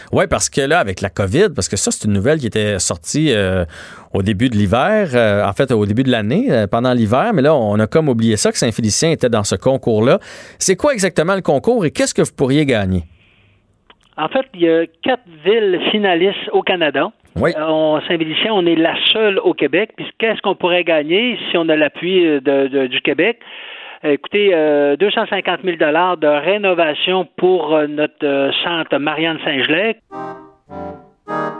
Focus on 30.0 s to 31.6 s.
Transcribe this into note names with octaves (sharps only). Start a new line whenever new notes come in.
C3 F3 C4 D#4 G4
F2 D3 G3
D#3 G3 A#3 D#4 G#4